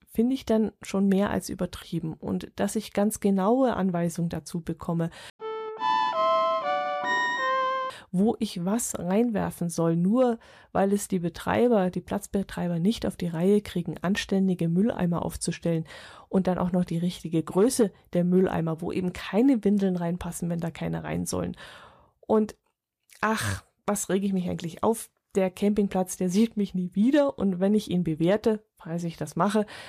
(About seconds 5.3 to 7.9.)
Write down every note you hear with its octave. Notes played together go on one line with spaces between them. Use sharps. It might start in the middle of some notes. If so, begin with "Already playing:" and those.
A4
A5 B5
E5 C6
D5 F#5
B5 A#6
C5